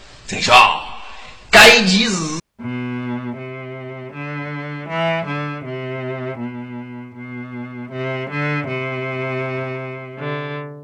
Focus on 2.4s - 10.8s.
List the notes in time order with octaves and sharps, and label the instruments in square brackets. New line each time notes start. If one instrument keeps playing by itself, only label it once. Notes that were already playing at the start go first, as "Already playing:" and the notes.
[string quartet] B2
C3
D3
E3
D3
C3
B2
B2
C3
D3
C3
D3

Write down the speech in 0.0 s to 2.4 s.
郑少，该几日